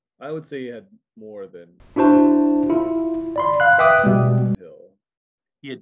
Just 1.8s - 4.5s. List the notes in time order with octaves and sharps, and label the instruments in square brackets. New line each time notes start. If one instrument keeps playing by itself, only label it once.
[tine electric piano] D4 E4 F#4 C5 A5
E4 F4
D5 B5 C6
F5 F#6
B4 E5 G5 D6 D#6 F#6
B2 G3 G#3